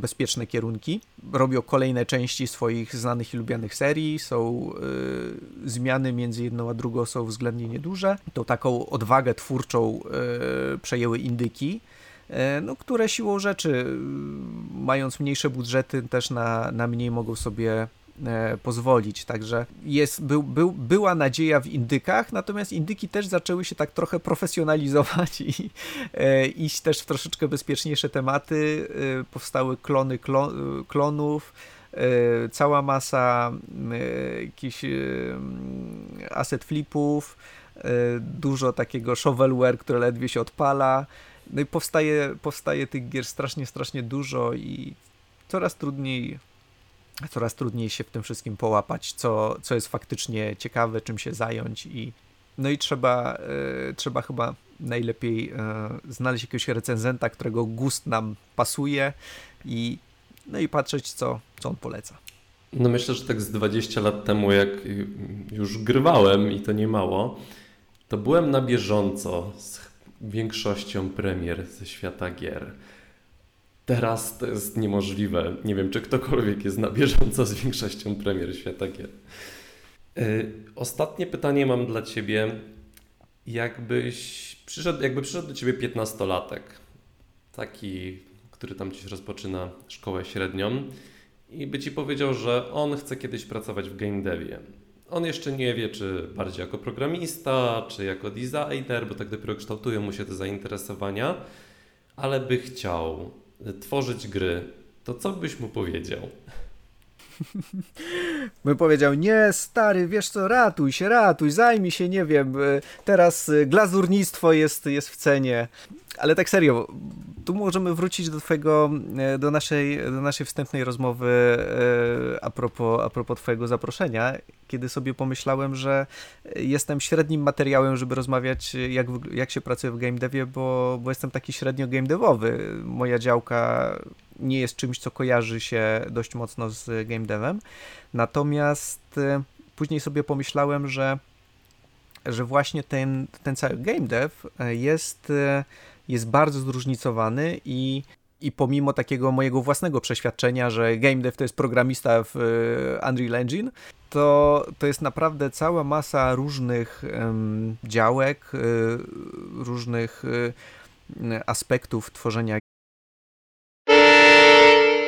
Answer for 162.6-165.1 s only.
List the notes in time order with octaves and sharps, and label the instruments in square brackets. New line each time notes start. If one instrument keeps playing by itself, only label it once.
[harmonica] D4 A4 A#4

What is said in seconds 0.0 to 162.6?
bezpieczne kierunki. Robią kolejne części swoich znanych i lubianych serii, są y, zmiany między jedną a drugą są względnie nieduże. To taką odwagę twórczą y, przejęły indyki. Y, no, które siłą rzeczy, mając mniejsze budżety, też na, na mniej mogą sobie pozwolić. Także jest, był, był, była nadzieja w indykach, natomiast indyki też zaczęły się tak trochę profesjonalizować i e, iść też w troszeczkę bezpieczniejsze tematy. E, powstały klony klon, klonów. E, cała masa e, jakichś e, asset flipów, dużo takiego shovelware, które ledwie się odpala. No i powstaje, powstaje tych gier strasznie, strasznie dużo i coraz trudniej coraz trudniej się w tym wszystkim połapać, co, co jest faktycznie ciekawe, czym się zająć i no i trzeba, y, trzeba chyba najlepiej y, znaleźć jakiegoś recenzenta, którego gust nam pasuje i no i patrzeć, co, co on poleca. No myślę, że tak z 20 lat temu, jak już grywałem i to nie mało, to byłem na bieżąco z większością premier ze świata gier. Teraz to jest niemożliwe. Nie wiem, czy ktokolwiek jest na bieżąco z większością premier świata gier. Yy, ostatnie pytanie mam dla Ciebie. Jakbyś przyszedł, jakby przyszedł do Ciebie piętnastolatek, taki, który tam Ci rozpoczyna szkołę średnią i by Ci powiedział, że on chce kiedyś pracować w game devie. On jeszcze nie wie, czy bardziej jako programista, czy jako designer, bo tak dopiero kształtują mu się te zainteresowania, ale by chciał tworzyć gry, to co byś mu powiedział? Bym powiedział, nie stary, wiesz co, ratuj się, ratuj, zajmij się, nie wiem, e, teraz e, glazurnictwo jest, jest w cenie. Ale tak serio, tu możemy wrócić do twojego, e, do naszej, do naszej wstępnej rozmowy a propos, a propos twojego zaproszenia, kiedy sobie pomyślałem, że jestem średnim materiałem, żeby rozmawiać, jak, jak się pracuje w game devie, bo, bo jestem taki średnio game devowy. Moja działka nie jest czymś, co kojarzy się dość mocno z game devem. Natomiast e, później sobie pomyślałem, że, że właśnie ten, ten cały game dev e, jest, e, jest bardzo zróżnicowany i i pomimo takiego mojego własnego przeświadczenia, że game dev to jest programista w Unreal Engine, to, to jest naprawdę cała masa różnych um, działek, różnych aspektów tworzenia